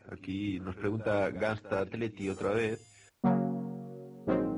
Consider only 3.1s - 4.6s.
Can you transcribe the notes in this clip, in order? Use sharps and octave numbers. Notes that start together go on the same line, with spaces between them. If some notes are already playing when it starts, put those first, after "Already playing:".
C#3 F#3 A#3
A#1 G#2 D#3 F#3 C4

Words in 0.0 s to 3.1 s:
Aquí nos pregunta Gansta Atleti otra vez,